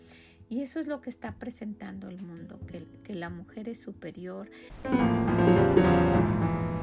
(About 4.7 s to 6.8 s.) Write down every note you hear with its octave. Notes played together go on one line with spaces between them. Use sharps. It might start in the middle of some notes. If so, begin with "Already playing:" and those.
C4
B3
A1 A2 F3 A#3
A1 A2 F3
F3
F#3
E2 C#3 F3 G3
F#3
E2 C#3 F3
A#1 G#2 E3
A#1 G#2 E3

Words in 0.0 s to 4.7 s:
Y eso es lo que está presentando el mundo, que, que la mujer es superior.